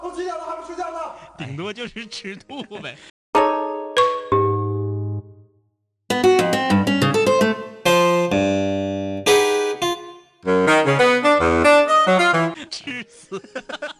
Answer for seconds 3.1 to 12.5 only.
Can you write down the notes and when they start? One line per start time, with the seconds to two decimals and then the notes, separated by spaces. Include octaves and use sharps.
3.35 D#4 G#4 A4 C#5
3.97 B4 C#6
4.32 G#2 G4
6.10 B3
6.24 F#4
6.39 F2
6.53 C4
6.70 G2
6.87 C#4
7.02 C#3
7.14 A4
7.26 C5
7.41 A3
7.86 F3 C5 C6
8.32 G2
9.26 D#4 G4 G#4 B4 F#5
9.82 F4
10.46 F#2
10.68 D#3
10.86 C#3
10.99 B3
11.23 D4
11.40 E2
11.64 D4
11.88 D#5
12.07 F#3
12.19 F4
12.33 E3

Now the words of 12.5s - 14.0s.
吃死